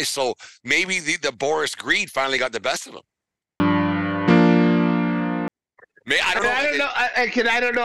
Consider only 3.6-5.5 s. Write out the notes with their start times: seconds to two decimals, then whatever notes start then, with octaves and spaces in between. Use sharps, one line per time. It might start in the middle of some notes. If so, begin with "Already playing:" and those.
Already playing: G2 F3 D4
4.28 F3 A#3 D4